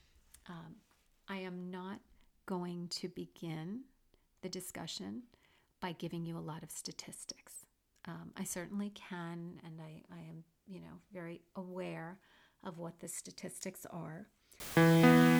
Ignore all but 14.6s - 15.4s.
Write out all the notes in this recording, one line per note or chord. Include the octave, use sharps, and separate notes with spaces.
E3
B3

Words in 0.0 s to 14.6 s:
Um, I am not going to begin the discussion by giving you a lot of statistics. Um, I certainly can, and I, I am, you know, very aware of what the statistics are,